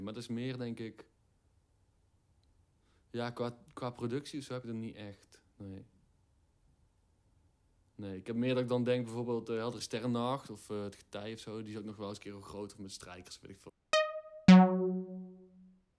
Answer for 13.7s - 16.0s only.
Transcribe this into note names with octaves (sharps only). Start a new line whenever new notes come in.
D#5
F#3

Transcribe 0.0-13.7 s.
Maar dat is meer, denk ik... Ja, qua, qua productie of zo heb ik dat niet echt. Nee. Nee, ik heb meer dat ik dan denk bijvoorbeeld de Heldere Sterrennacht of eh, Het Getij of zo. Die is ook nog wel eens een keer ook groter met strijkers, weet ik veel.